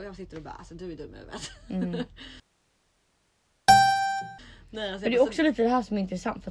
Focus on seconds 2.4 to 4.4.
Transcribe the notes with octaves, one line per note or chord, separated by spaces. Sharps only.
G5